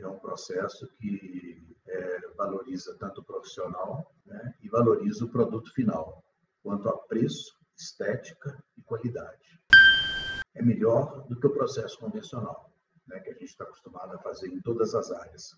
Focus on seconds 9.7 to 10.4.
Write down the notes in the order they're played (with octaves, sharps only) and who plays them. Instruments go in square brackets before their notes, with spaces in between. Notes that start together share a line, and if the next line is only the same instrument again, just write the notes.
[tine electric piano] G6